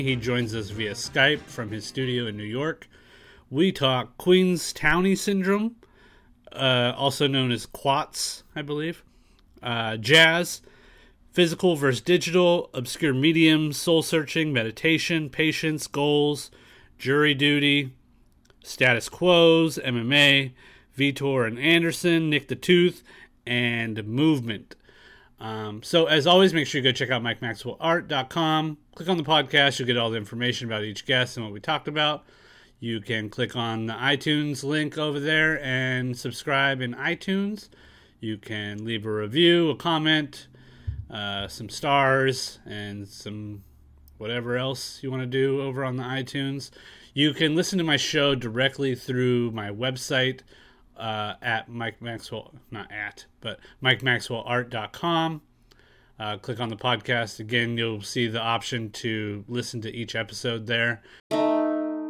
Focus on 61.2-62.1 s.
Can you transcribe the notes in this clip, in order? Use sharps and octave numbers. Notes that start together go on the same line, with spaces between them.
A3 D#4